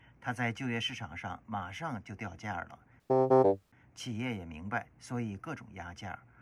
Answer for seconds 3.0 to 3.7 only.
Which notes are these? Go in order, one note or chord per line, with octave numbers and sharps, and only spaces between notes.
C3
C3
G2